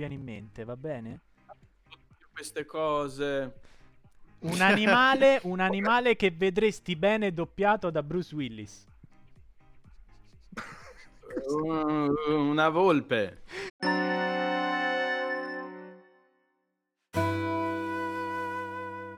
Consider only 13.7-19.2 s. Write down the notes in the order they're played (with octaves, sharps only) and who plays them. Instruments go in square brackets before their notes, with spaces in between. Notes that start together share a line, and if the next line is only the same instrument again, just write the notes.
[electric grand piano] F#3 D4 A#5 [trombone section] C4 C5 [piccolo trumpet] F#5 [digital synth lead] A6
[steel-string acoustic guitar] G2 E4 [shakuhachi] B4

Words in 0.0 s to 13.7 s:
viene in mente, va bene? Queste cose. Un animale, un animale che vedresti bene doppiato da Bruce Willis. Una volpe.